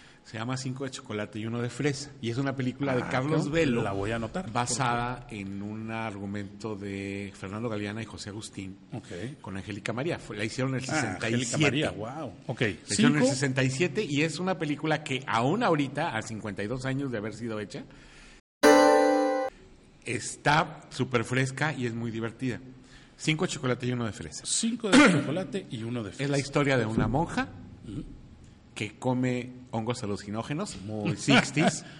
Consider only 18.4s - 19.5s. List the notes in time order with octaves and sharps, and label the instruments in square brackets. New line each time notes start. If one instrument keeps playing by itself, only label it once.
[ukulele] D4 A4 D5 [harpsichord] B4 C5 G5